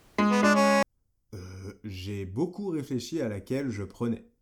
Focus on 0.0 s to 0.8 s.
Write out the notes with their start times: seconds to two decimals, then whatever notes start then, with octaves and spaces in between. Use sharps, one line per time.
0.18 G#3
0.31 B3
0.43 G#3 D4
0.55 C#4